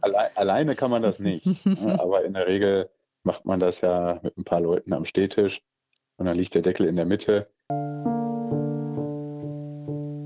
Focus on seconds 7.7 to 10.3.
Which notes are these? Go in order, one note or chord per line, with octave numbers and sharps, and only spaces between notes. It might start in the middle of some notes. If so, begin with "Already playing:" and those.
Already playing: D3 F5
A#3
D3
D3
D3
D3